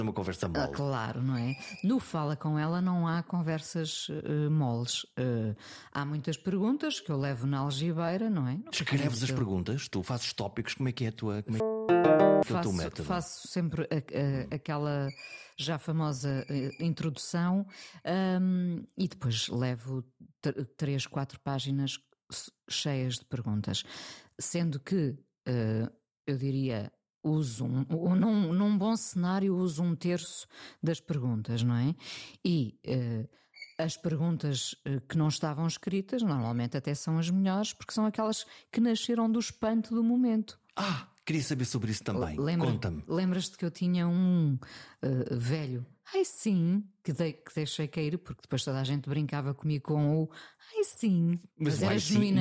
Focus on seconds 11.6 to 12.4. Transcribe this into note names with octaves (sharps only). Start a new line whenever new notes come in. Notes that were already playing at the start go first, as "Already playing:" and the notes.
Already playing: A3
F3
D#3
G3